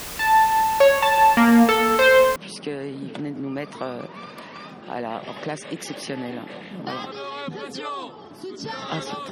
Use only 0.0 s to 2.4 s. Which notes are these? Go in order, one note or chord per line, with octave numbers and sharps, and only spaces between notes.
A5
C#5
A5
A#3
A4
C5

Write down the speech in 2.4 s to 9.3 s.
puisqu'ils venaient de nous mettre euh, à la hors classe exceptionnelle. Ah, c'est